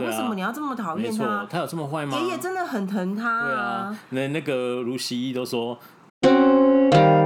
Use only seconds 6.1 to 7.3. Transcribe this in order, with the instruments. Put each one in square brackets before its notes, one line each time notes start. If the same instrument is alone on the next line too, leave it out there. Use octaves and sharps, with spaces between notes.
[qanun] C4 F#4 [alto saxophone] C#4
[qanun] D#3 G3 [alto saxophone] F5